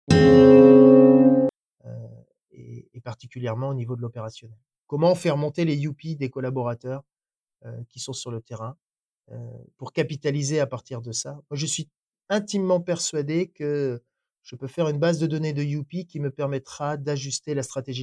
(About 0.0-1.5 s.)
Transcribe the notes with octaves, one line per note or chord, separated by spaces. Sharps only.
C#3 C4